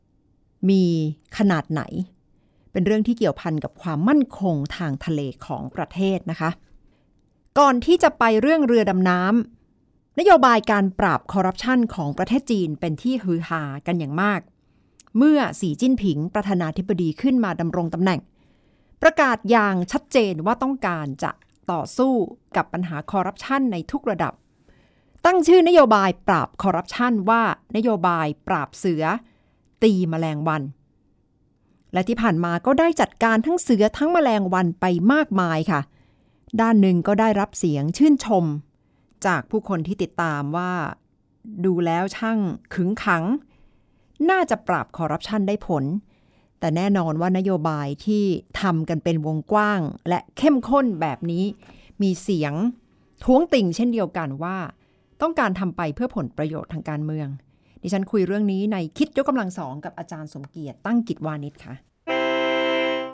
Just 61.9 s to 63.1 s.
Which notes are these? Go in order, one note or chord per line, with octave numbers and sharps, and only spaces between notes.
C3 C4 E4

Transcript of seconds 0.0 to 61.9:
มีขนาดไหนเป็นเรื่องที่เกี่ยวพันกับความมั่นคงทางทะเลของประเทศนะคะก่อนที่จะไปเรื่องเรือดำน้ำนโยบายการปราบคอร์รัปชันของประเทศจีนเป็นที่ฮือฮากันอย่างมากเมื่อสีจิ้นผิงประธานาธิบดีขึ้นมาดำรงตำแหน่งประกาศอย่างชัดเจนว่าต้องการจะต่อสู้กับปัญหาคอร์รัปชันในทุกระดับตั้งชื่อนโยบายปราบคอร์รัปชันว่านโยบายปราบเสือตีแมลงวันและที่ผ่านมาก็ได้จัดการทั้งเสือทั้งแมลงวันไปมากมายค่ะด้านหนึ่งก็ได้รับเสียงชื่นชมจากผู้คนที่ติดตามว่าดูแล้วช่างขึงขังน่าจะปราบคอร์รัปชันได้ผลแต่แน่นอนว่านโยบายที่ทำกันเป็นวงกว้าง และเข้มข้นแบบนี้มีเสียงท้วงติ่งเช่นเดียวกันว่าต้องการทำไปเพื่อผลประโยชน์ทางการเมืองดิฉันคุยเรื่องนี้ในคิดยกกำลังสองกับอาจารย์สมเกียรติตั้งกิจวานิชค่ะ